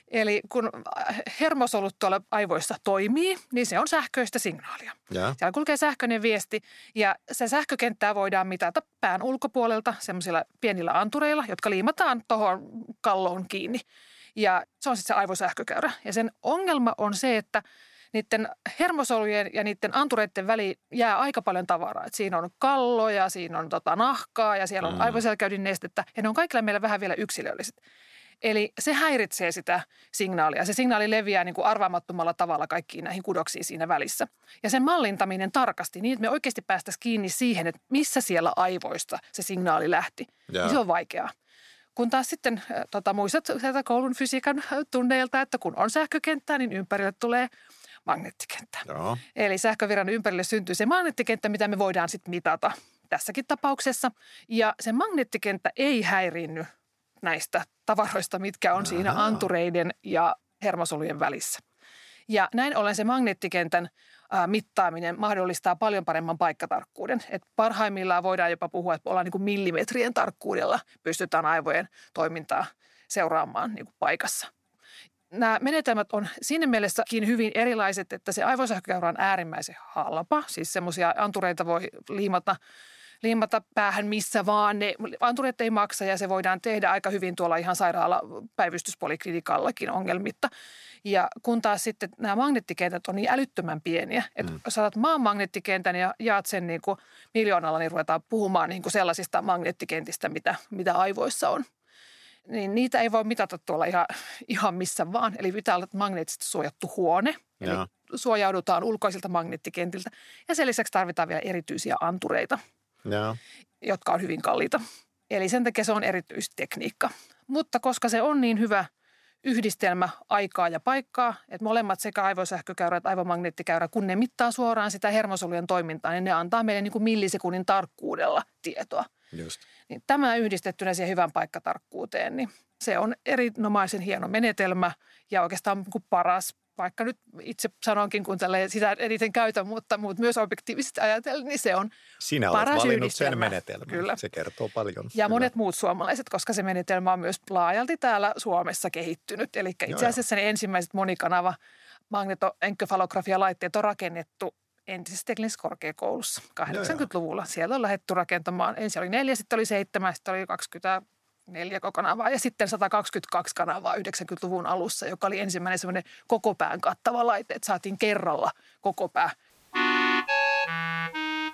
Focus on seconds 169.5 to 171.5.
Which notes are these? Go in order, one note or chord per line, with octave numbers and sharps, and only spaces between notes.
B3 D4 F4 F#4
C#5 G#5 A5
E3
D#4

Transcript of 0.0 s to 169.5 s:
Eli kun hermosolut tuolla aivoissa toimii, niin se on sähköistä signaalia. Joo. Siellä kulkee sähköinen viesti ja se sähkökenttää voidaan mitata pään ulkopuolelta semmoisilla pienillä antureilla, jotka liimataan tuohon kalloon kiinni. Ja se on sitten se aivosähkökäyrä. Ja sen ongelma on se, että niiden hermosolujen ja niiden antureiden väliin jää aika paljon tavaraa. Et siinä on kalloja, siinä on tota nahkaa ja siellä on Mm. aivoselkäydin nestettä. Ja ne on kaikilla meillä vähän vielä yksilölliset. Eli se häiritsee sitä signaalia. Se signaali leviää niin kuin arvaamattomalla tavalla kaikkiin näihin kudoksiin siinä välissä. Ja sen mallintaminen tarkasti niin, että me oikeasti päästäisiin kiinni siihen, että missä siellä aivoista se signaali lähti. Niin se on vaikeaa. Kun taas sitten tota, muistat sieltä koulun fysiikan tunneilta, että kun on sähkökenttää, niin ympärille tulee magneettikenttä. Joo. Eli sähkövirran ympärille syntyy se magneettikenttä, mitä me voidaan sitten mitata tässäkin tapauksessa. Ja se magneettikenttä ei häiriinny näistä tavaroista, mitkä on siinä Ahaa. antureiden ja hermosolujen välissä. Ja näin ollen se magneettikentän mittaaminen mahdollistaa paljon paremman paikkatarkkuuden. Et parhaimmillaan voidaan jopa puhua, että ollaan niin kuin millimetrien tarkkuudella pystytään aivojen toimintaa seuraamaan niin kuin paikassa. Nämä menetelmät on siinä mielessäkin hyvin erilaiset, että se aivosähkökäyrä on äärimmäisen halpa. Siis semmoisia antureita voi liimata, liimata päähän missä vaan. Ne antureet ei maksa ja se voidaan tehdä aika hyvin tuolla ihan sairaala päivystyspoliklinikallakin ongelmitta. Ja kun taas sitten nämä magneettikentät on niin älyttömän pieniä, että mm. jos saatat maan magneettikentän ja jaat sen niin kuin miljoonalla, niin ruvetaan puhumaan niin kuin sellaisista magneettikentistä, mitä, mitä aivoissa on niin niitä ei voi mitata tuolla ihan, ihan missä vaan. Eli pitää olla magneettisesti suojattu huone. Eli Joo. suojaudutaan ulkoisilta magneettikentiltä. Ja sen lisäksi tarvitaan vielä erityisiä antureita, Joo. jotka on hyvin kalliita. Eli sen takia se on erityistekniikka. Mutta koska se on niin hyvä yhdistelmä aikaa ja paikkaa, että molemmat sekä aivosähkökäyrä että aivomagneettikäyrä, kun ne mittaa suoraan sitä hermosolujen toimintaa, niin ne antaa meille niin kuin millisekunnin tarkkuudella tietoa Just. niin tämä yhdistettynä siihen hyvän paikkatarkkuuteen, niin se on erinomaisen hieno menetelmä ja oikeastaan niin kuin paras, vaikka nyt itse sanonkin, kun tällä sitä eniten käytän, mutta, mutta myös objektiivisesti ajatellen, niin se on Sinä olet paras valinnut yhdistelmä. sen menetelmän. Kyllä. Se kertoo paljon. Ja Kyllä. monet muut suomalaiset, koska se menetelmä on myös laajalti täällä Suomessa kehittynyt. Eli itse asiassa ne ensimmäiset monikanava magnetoenkephalografialaitteet on rakennettu entisessä teknisessä korkeakoulussa 80-luvulla. Siellä on lähdetty rakentamaan, ensin oli neljä, sitten oli seitsemän, sitten oli 24 kanavaa ja sitten 122 kanavaa 90-luvun alussa, joka oli ensimmäinen semmoinen koko pään kattava laite, että saatiin kerralla koko pää